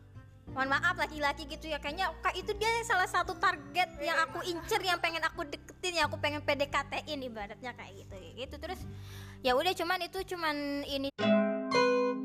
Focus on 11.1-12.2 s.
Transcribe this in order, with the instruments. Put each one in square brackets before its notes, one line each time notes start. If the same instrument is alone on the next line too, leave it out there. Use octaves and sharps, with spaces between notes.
[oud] G#3 C4 E5
[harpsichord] B4 C6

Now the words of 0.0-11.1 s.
mohon maaf laki-laki gitu ya. Kayaknya itu dia salah satu target yang aku incer yang pengen aku deketin yang aku pengen PDKT-in ibaratnya kayak gitu gitu. Terus ya udah cuman itu cuman ini